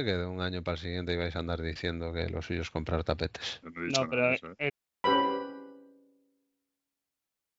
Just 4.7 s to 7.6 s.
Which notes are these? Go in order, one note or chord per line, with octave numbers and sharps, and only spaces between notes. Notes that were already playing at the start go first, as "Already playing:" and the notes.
C#4 G4 B4 C5 B5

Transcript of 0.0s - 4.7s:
Que de un año para el siguiente ibais a andar diciendo que lo suyo es comprar tapetes. No, pero... Nada, ¿eh?